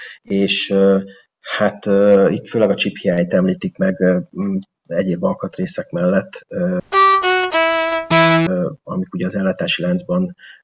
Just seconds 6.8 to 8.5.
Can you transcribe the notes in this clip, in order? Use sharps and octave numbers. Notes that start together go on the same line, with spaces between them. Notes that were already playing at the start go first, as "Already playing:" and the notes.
G4
F#4
E4
E3 E4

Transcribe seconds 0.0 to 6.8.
és hát itt főleg a chip hiányt említik meg, egyéb alkatrészek mellett,